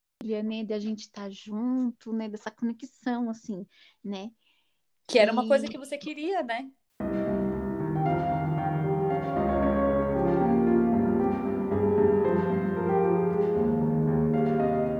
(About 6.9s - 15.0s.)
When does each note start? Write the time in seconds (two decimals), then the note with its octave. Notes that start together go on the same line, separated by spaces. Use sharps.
7.00 C2 D#5
7.27 C2
7.53 C2
7.80 D#3
7.95 G5
8.06 F2 F5
8.31 D#3
8.57 D#3 G5
8.83 G3
9.10 C#4 F5
9.24 F5
9.36 C#2 D#5
9.49 C#5
9.62 C#4 C#5
9.89 C#3
10.14 F3 G4
10.25 F4
10.36 A#3 G4
10.67 A#3 F4
10.93 G2
11.19 C4 G4
11.45 G2
11.71 G2 G#4
11.98 G2
12.25 F3 C5
12.50 G2
12.76 F3 A#4
12.89 G4
13.03 F3
13.16 G#4
13.29 G#3
13.55 D#2
13.81 D#3
14.07 D#2
14.34 G3 F5
14.46 F5
14.59 C3 D#5
14.73 D#5